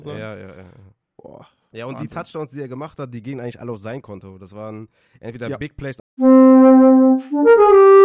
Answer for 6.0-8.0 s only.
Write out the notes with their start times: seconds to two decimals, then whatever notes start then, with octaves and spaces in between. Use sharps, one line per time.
6.19 C4
7.31 D4
7.44 A#4
7.57 G#4
7.69 G4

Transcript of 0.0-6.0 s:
sagen. Ja, ja, ja. Boah. Ja, und Wahnsinn. die Touchdowns, die er gemacht hat, die gehen eigentlich alle auf sein Konto. Das waren entweder ja. Big Plays